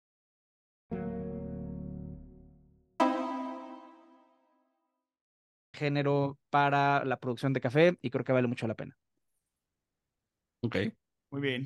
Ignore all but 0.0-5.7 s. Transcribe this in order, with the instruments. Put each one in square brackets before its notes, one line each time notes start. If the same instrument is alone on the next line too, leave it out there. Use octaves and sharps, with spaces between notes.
[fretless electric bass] D1 F#3 A#3
[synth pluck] C4 D#4 E4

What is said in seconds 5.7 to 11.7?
género para la producción de café y creo que vale mucho la pena. Ok. Muy bien,